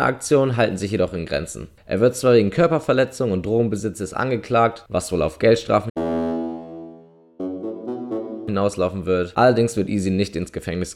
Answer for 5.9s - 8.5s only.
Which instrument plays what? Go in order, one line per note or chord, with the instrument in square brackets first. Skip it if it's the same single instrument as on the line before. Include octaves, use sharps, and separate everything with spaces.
[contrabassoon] E2
F#2
A2
B2
A2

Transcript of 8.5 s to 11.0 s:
hinauslaufen wird, allerdings wird Easy nicht ins Gefängnis